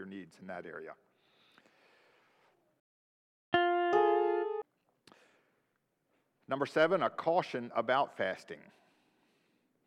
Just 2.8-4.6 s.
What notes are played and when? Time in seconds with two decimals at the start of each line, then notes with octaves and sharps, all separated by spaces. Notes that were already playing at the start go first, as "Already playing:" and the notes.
3.54 F4
3.93 G#4 A4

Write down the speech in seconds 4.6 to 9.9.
Number seven, a caution about fasting.